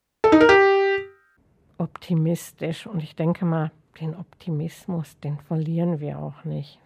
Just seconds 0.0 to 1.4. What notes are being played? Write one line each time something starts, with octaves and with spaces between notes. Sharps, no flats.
A4
D#4
A#4
G4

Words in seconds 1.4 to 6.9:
optimistisch und ich denke mal, den Optimismus, den verlieren wir auch nicht.